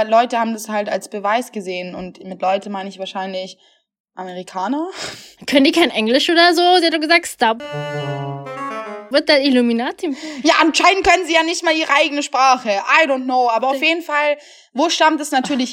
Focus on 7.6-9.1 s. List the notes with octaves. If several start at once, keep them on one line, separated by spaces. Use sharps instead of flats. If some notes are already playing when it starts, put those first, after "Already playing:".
Already playing: D4
D3
D3
C#3
C4
C#4
A3
G#3